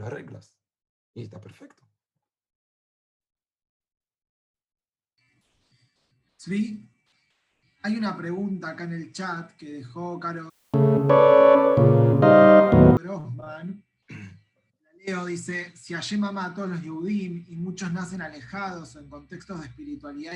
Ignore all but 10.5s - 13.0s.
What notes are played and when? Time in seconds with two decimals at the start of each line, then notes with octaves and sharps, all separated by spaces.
10.74 C#3 A3
11.10 C#4 A4 B4 C#5 D5
11.77 A#2 C#3
12.22 G3 D#4 C5 D#5 F5
12.72 D#2 A2 F#3 B3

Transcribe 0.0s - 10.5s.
las reglas. Y está perfecto. Sí, hay una pregunta acá en el chat que dejó Caro